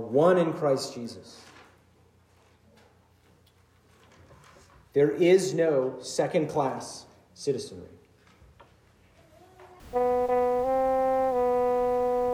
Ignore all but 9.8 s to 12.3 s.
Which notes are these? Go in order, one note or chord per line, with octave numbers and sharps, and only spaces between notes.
B3
B3
C4
B3